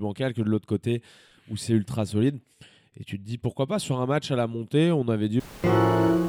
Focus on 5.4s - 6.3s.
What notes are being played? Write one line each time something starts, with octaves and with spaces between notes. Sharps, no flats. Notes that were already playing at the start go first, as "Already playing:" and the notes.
A2 F3 C#4 E4 F#4 A4 A#4 F#6